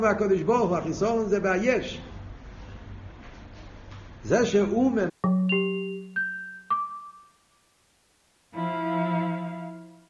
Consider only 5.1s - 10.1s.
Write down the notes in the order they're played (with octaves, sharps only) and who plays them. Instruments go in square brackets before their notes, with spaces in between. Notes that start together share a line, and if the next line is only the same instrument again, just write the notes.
[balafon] F#3
[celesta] G4 F7
G6
D6
[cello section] F3 E4 F5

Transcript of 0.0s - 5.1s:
מהקדוש ברוך הוא, החיסורן זה ביש זה שאומן